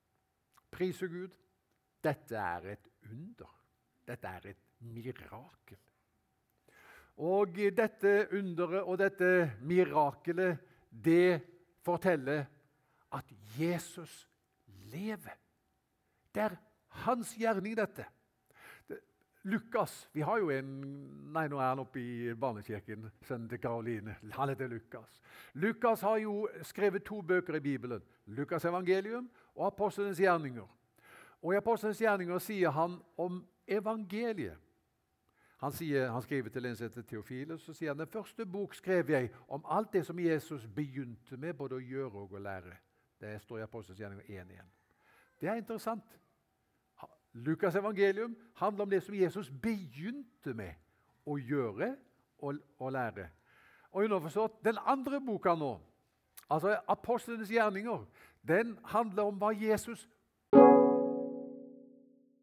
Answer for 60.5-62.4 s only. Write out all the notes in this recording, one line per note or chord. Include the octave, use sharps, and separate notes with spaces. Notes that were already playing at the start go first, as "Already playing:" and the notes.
B3 C#4 G#4